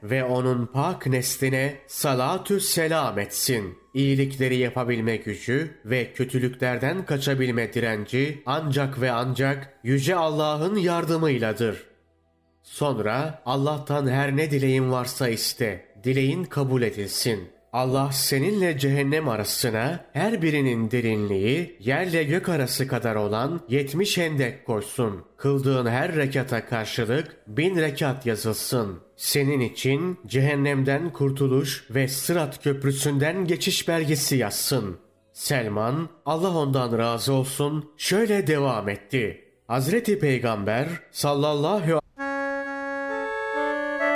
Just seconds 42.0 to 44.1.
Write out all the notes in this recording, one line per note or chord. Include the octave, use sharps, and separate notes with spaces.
C#4 C#5
C#4
A4
D4
D4 E5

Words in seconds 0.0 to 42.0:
ve onun pak nesline salatü selam etsin. İyilikleri yapabilme gücü ve kötülüklerden kaçabilme direnci ancak ve ancak Yüce Allah'ın yardımıyladır. Sonra Allah'tan her ne dileğin varsa iste, dileğin kabul edilsin.'' Allah seninle cehennem arasına her birinin derinliği yerle gök arası kadar olan 70 hendek koysun. Kıldığın her rekata karşılık bin rekat yazılsın. Senin için cehennemden kurtuluş ve sırat köprüsünden geçiş belgesi yazsın. Selman Allah ondan razı olsun şöyle devam etti. Hazreti Peygamber sallallahu